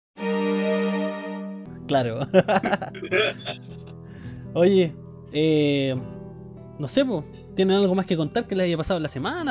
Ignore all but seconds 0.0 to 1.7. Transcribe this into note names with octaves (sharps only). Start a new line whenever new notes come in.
G3 D4 A#4 D#5